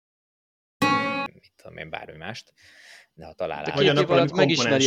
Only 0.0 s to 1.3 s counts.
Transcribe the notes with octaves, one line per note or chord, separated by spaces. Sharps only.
C#4